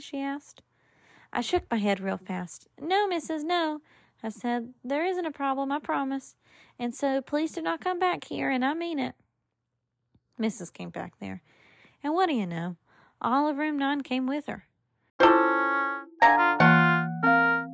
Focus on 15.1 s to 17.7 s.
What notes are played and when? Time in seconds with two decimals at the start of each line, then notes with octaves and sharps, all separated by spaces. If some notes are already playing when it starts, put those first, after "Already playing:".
15.20 C#4 E4 F4 A4 C5 D6
16.22 D3 F5 G#5 A#5
16.38 F4
16.60 E3 A#3 F4 F#5 A5
17.23 C4 A#4 F5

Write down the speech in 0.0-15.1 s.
she asked. I shook my head real fast. No, Mrs. No, I said. There isn't a problem, I promise. And so please do not come back here, and I mean it. Mrs. came back there. And what do you know? All of room nine came with her.